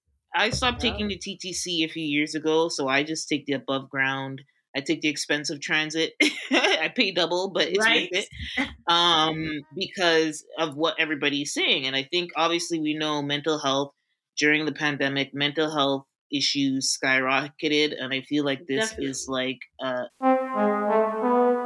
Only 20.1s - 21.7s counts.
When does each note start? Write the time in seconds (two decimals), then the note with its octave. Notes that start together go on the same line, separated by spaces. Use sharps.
20.23 C4
20.56 G#3
20.89 A3
21.22 B3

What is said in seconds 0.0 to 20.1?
I stopped Yeah. taking the TTC a few years ago, so I just take the above ground. I take the expensive transit. I pay double, but it's Right. worth it um, because of what everybody's saying. And I think obviously we know mental health during the pandemic, mental health issues skyrocketed, and I feel like this is like a,